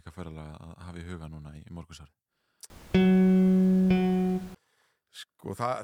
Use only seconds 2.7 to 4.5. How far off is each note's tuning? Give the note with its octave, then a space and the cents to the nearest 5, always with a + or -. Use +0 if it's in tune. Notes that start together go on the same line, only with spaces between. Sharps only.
F#3 +15
F#3 -5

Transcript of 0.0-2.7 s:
eitthvað ferðalega að hafa í huga núna í morgunsari?